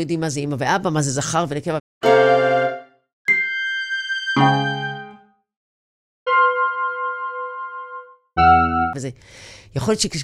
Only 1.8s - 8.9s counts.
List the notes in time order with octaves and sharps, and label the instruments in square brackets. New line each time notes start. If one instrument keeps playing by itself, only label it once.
[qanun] C3 C#4 [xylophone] A4 A#5 C#7 [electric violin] D5 G6 [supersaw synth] F5
[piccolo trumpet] G6 [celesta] C7
[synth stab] C#3 [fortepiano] G#3 G5
[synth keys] B4 C6 F6
E2 F#5 E6 F6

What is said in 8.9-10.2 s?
וזה. יכול להיות שיש